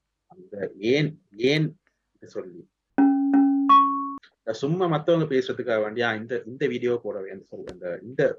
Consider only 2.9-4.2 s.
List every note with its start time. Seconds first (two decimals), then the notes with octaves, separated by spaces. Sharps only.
2.98 C#4
3.34 C#4
3.69 C#6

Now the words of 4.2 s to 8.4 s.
சும்மா மத்தவங்க பேசுறதுக்காக வேண்டியா இந்த இந்த வீடியோ போட வேணும் சொல்லி அந்த இந்த